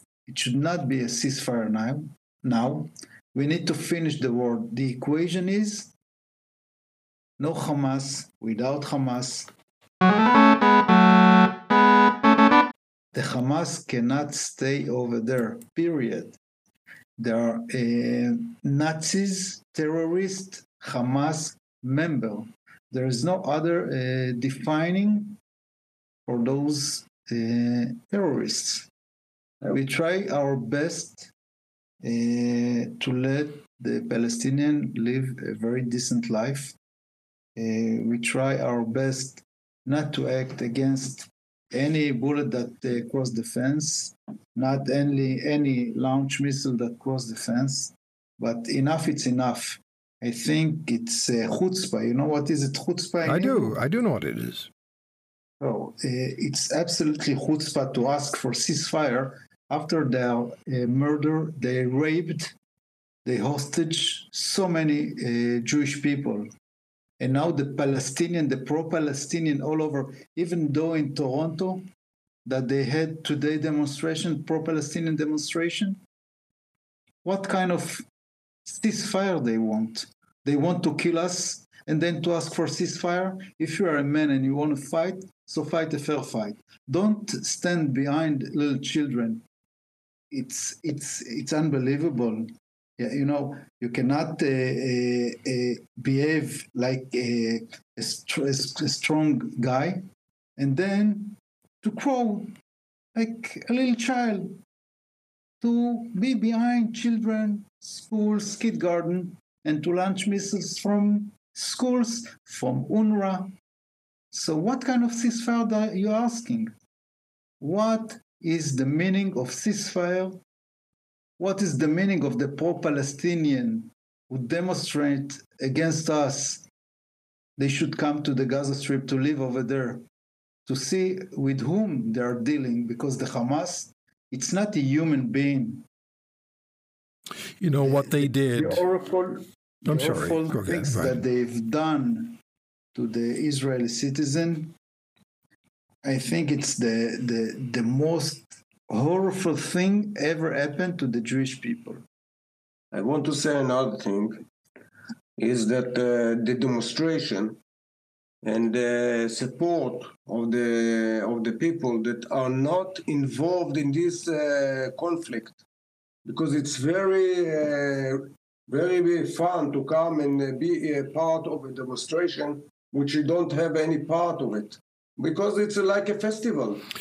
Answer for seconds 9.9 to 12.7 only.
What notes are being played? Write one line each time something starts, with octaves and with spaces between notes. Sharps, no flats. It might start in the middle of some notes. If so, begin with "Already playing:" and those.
F#3
G#3
A3
B3
A3 C#4
G#3 B3
F#3 A3
G#3 B3
A3 C#4
A3 C#4
B3 D4